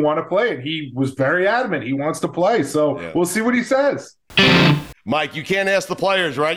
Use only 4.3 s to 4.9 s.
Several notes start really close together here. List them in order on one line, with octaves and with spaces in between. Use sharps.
G3 C4 D#3 F3 D3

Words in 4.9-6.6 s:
Mike, you can't ask the players, right?